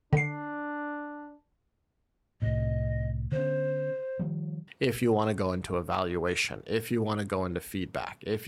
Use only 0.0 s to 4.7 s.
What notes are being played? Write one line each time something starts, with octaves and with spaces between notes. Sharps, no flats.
D3 D4 C7
C2 A2 D#5
D3 B3 C#4 C5
D#3 F3 G3